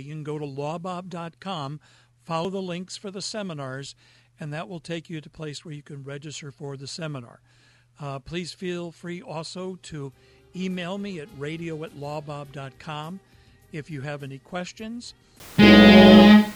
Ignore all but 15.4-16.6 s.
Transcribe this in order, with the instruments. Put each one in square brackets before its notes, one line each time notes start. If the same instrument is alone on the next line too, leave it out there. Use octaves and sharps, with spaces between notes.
[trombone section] B1 A2 [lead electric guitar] G#3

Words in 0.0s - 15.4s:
You can go to lawbob.com, follow the links for the seminars, and that will take you to a place where you can register for the seminar. Uh, please feel free also to Email me at radio at lawbob.com if you have any questions.